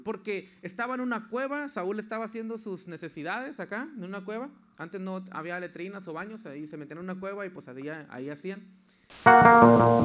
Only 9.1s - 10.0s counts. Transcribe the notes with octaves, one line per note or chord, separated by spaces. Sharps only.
A#3 F#4 F#5
A#3
A#2
A#2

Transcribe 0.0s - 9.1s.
porque estaba en una cueva, Saúl estaba haciendo sus necesidades acá, en una cueva, antes no había letrinas o baños, ahí se metían en una cueva y pues ahí, ahí hacían.